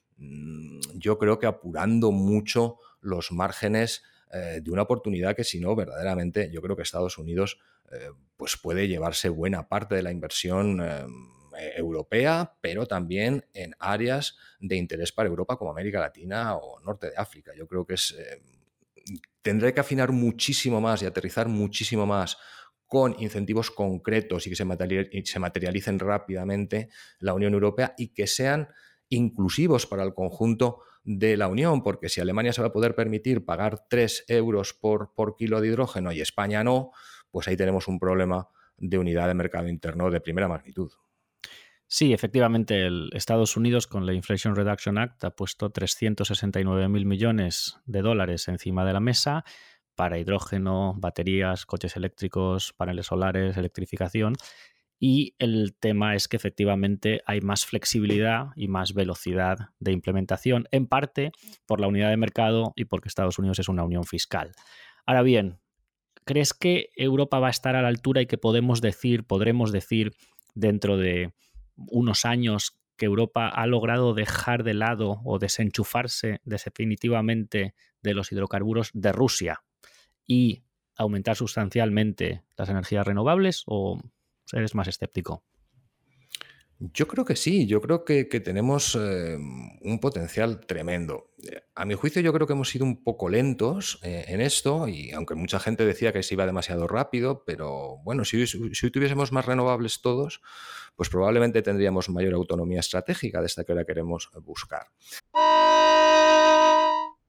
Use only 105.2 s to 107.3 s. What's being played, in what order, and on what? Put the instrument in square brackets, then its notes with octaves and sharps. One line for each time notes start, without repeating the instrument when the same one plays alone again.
[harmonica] D#4 A#5 B5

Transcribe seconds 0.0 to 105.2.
mm, yo creo que apurando mucho los márgenes eh, de una oportunidad que si no, verdaderamente, yo creo que Estados Unidos eh, pues puede llevarse buena parte de la inversión europea, pero también en áreas de interés para Europa como América Latina o Norte de África. Yo creo que es tendré que afinar muchísimo más y aterrizar muchísimo más con incentivos concretos y que se, materialicen rápidamente la Unión Europea y que sean inclusivos para el conjunto de la Unión, porque si Alemania se va a poder permitir pagar 3 euros por, por kilo de hidrógeno y España no, pues ahí tenemos un problema de unidad de mercado interno de primera magnitud. Sí, efectivamente, Estados Unidos con la Inflation Reduction Act ha puesto 369 mil millones de dólares encima de la mesa para hidrógeno, baterías, coches eléctricos, paneles solares, electrificación. Y el tema es que efectivamente hay más flexibilidad y más velocidad de implementación, en parte por la unidad de mercado y porque Estados Unidos es una unión fiscal. Ahora bien, ¿crees que Europa va a estar a la altura y que podemos decir, podremos decir dentro de unos años que Europa ha logrado dejar de lado o desenchufarse definitivamente de los hidrocarburos de Rusia y aumentar sustancialmente las energías renovables o eres más escéptico? Yo creo que sí, yo creo que, tenemos eh, un potencial tremendo. A mi juicio yo creo que hemos sido un poco lentos eh, en esto y aunque mucha gente decía que se iba demasiado rápido, pero bueno, si, si, tuviésemos más renovables todos, pues probablemente tendríamos mayor autonomía estratégica de esta que ahora queremos buscar.